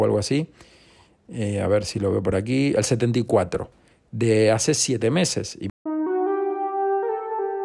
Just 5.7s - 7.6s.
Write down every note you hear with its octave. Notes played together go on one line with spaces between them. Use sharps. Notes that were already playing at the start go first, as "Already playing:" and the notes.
D#4
F#4
G4
A#4
A4
G4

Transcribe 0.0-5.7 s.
algo así. Eh, a ver si lo veo por aquí. El 74, de hace siete meses. Y,